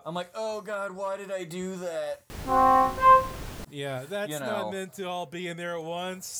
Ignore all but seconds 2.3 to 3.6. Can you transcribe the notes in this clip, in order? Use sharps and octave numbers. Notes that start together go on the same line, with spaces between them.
C4 F#4
C5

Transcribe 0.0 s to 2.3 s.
I'm like, oh god, why did I do that?